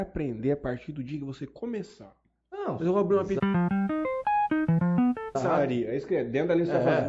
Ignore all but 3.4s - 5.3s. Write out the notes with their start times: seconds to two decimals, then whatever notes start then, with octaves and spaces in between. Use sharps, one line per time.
3.42 G3
3.54 F3
3.71 G3
3.89 D#4
4.05 C5
4.27 G#5
4.51 D#4
4.68 E3
4.81 F3
4.98 B3
5.17 A4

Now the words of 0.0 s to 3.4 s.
aprender a partir do dia que você começar. Não, eu vou abrir uma exato.